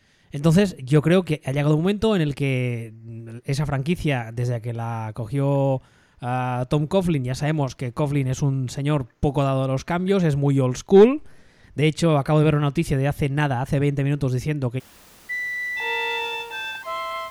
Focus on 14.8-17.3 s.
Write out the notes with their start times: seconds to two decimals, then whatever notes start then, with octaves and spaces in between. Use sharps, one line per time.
15.29 B6
15.79 A#4 A5
16.52 A5 G6
16.86 E5 C6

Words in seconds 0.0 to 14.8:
Entonces, yo creo que ha llegado un momento en el que esa franquicia, desde que la cogió a Tom Coughlin, ya sabemos que Coughlin es un señor poco dado a los cambios, es muy old school. De hecho, acabo de ver una noticia de hace nada, hace 20 minutos, diciendo que